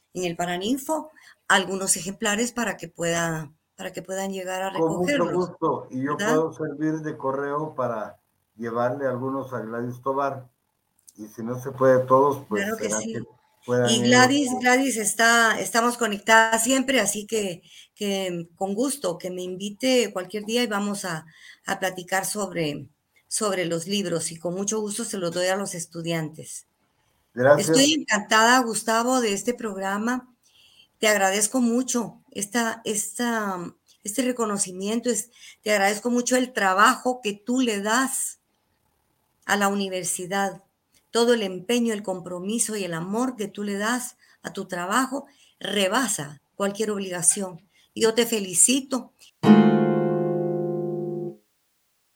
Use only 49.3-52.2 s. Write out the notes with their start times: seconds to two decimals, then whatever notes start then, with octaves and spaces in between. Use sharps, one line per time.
49.43 D#3 G#3 A3 F4 F#4 C5